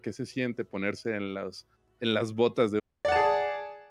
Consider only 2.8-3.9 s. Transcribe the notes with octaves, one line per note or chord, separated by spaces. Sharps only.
G#4 D5 F#5 A5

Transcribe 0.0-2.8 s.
qué se siente ponerse en las, en las botas de